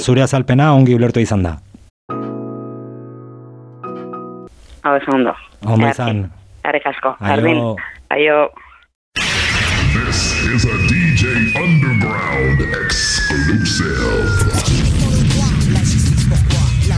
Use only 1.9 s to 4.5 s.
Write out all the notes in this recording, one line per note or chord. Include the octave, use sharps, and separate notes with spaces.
B2 A3 C#4 E4 D#6
F#3 B3 E4 D#6
D#6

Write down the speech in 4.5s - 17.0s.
Hau ez ondo. Ondo izan. Harrik asko. Aio. Jardin. Aio. This is a DJ Underground exclusive. La